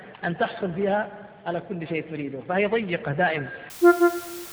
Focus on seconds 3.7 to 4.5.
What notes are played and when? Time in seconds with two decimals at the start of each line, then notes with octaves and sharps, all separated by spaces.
3.82 F4
4.00 F4